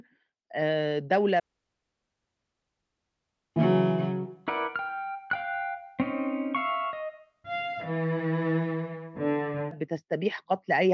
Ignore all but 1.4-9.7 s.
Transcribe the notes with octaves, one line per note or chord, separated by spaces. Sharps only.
C#3 E3 F#3
E4 A#4 B4 D5 F#5
G5 F6
F5 G5 F#6
C4 C#4 D#4
E5 F5 C#6
D#5
F5
E3
D3